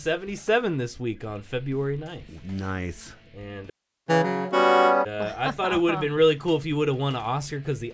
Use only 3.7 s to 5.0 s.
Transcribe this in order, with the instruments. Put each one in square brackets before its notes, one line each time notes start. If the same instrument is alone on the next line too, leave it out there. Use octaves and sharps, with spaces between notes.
[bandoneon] C#3 [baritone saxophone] E3
[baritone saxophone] F#3
[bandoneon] G3 B3 C#4 [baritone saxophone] F#4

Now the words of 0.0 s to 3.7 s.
77 this week on February 9th. Nice. And